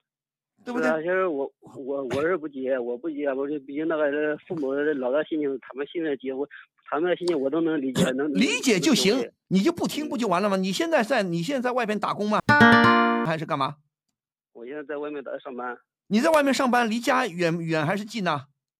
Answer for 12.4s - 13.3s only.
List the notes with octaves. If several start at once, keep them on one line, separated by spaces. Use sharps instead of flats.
D4
A#3
D5
F4